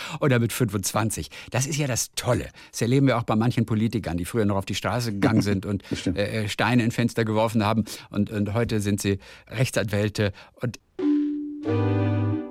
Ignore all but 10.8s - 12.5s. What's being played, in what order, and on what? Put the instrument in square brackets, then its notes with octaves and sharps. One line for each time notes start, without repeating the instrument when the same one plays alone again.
[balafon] D4 F#4
[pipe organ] G#2 [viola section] B3 D4 G4 [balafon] A4 A#4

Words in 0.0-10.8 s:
oder mit 25. Das ist ja das Tolle. Das erleben wir auch bei manchen Politikern, die früher noch auf die Straße gegangen sind und äh, äh, Steine in Fenster geworfen haben und, und heute sind sie Rechtsanwälte und